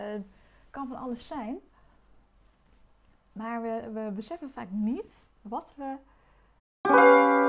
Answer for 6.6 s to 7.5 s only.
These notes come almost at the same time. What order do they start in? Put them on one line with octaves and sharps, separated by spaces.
G4 C#4 B4 F5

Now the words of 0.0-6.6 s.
Uh, kan van alles zijn. Maar we, we beseffen vaak niet wat we